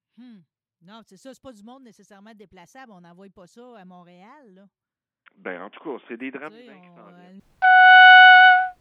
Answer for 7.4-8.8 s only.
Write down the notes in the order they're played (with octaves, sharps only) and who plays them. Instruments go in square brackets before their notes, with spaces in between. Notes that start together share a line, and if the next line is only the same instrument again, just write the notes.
[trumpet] F#5